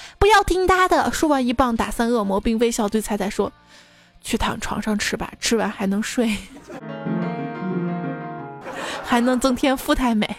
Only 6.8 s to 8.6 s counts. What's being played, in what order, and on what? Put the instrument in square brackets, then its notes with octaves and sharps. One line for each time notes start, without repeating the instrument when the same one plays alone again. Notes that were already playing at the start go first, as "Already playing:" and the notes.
Already playing: [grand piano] D#3 A3 F4
C#4
[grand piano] D#3 [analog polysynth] F3 A3
[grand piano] A#3
D#3
F4
[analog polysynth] F#3
[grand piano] D#3 [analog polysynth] F3
[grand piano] A#3
D#3
F4
C#3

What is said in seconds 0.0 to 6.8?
不要听他的，说完一棒打散恶魔，并微笑对彩彩说，去躺床上吃吧，吃完还能睡，